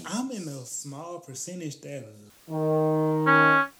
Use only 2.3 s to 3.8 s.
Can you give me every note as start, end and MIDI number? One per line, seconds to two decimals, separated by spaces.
2.50 3.55 51
3.27 3.61 61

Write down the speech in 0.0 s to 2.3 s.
I'm in a small percentage that